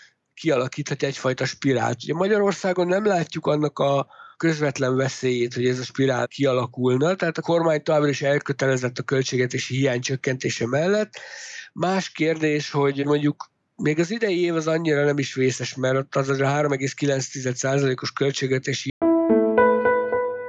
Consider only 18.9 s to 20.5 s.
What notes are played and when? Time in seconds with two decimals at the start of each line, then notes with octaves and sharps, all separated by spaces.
19.02 E4
19.29 A3
19.58 B4
19.85 B4
20.12 B4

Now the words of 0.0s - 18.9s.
kialakíthatja egyfajta spirált. Ugye Magyarországon nem látjuk annak a közvetlen veszélyét, hogy ez a spirál kialakulna, tehát a kormány továbbra is elkötelezett a költségvetési hiány csökkentése mellett. Más kérdés, hogy mondjuk még az idei év az annyira nem is vészes, mert ott az a 3,9%-os költségvetési